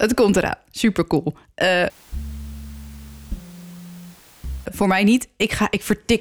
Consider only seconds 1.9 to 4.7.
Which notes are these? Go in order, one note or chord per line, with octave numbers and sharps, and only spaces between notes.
C#2 A3
F3 G3
C2